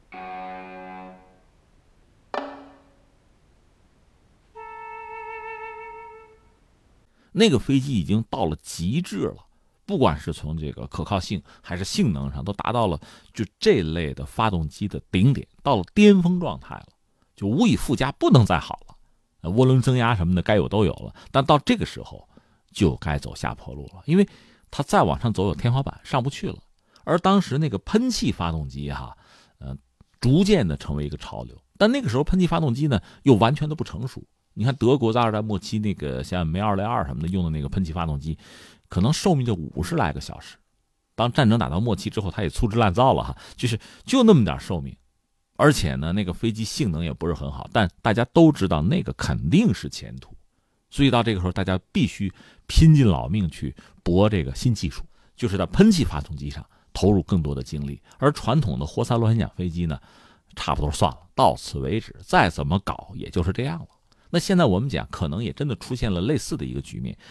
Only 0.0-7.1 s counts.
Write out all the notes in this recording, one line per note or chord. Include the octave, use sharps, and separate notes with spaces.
F#2 F#4
C#4 D5
A4 A#5